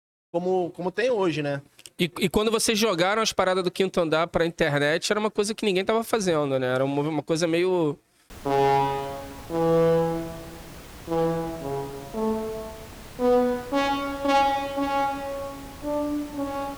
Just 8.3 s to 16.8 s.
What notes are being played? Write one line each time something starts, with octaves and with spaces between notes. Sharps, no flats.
C#3
E3
E3
C#3
A3
B3
C#4
C#4
C#4
D4
C#4